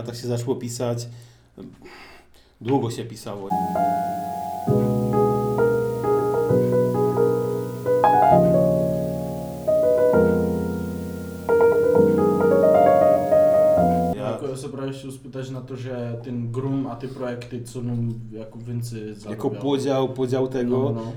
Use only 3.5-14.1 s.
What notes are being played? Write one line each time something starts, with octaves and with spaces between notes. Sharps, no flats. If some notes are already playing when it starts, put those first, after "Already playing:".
Already playing: F#2 F3 G#3 F#5 G#5
F5
C#2 B2 G#3 B3 G#4
G#4
A#4
G#4
G#4
A#4
B2 F#3 B3 B4
B4
G#4
G#4
A#4
B4
G#5
F#5
F5
D#2 C#3 F3 A#3 D#5
C#5
D#5
B4
B4
F2 F3 G#3 B3 A#4
A#4
A#4
A#4
B4
F#2 D#3 G#3 B3 A#4
G#4
A#4
C#5
D#5
F5
C#5
D#5
D#5
D#5
D#5
F2 F3 B3 F5